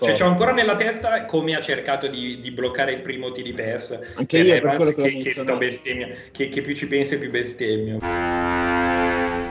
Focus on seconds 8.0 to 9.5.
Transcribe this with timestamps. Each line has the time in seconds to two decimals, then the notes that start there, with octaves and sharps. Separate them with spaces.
8.02 F2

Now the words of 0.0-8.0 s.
Cioè, c'ho ancora nella testa come ha cercato di, di bloccare il primo TD pass. Anche io, per quello che che, sto bestemmia, che, che più ci penso più bestemmio,